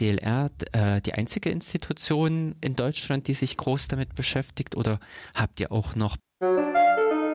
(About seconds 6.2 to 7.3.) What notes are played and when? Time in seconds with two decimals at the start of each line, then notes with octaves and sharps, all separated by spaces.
6.42 F#3
6.57 D4
6.74 F5
6.97 A4
7.10 D#4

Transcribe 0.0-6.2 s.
DLR äh, die einzige Institution in Deutschland, die sich groß damit beschäftigt? Oder habt ihr auch noch